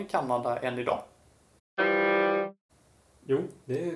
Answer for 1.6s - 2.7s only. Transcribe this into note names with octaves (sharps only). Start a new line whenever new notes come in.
E3 F3 G3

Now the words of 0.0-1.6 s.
i Kanada än idag.